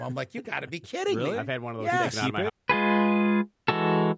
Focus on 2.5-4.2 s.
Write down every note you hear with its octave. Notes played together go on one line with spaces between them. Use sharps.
G#3 F4 G#4 B4
E3 G#3 F#4 A4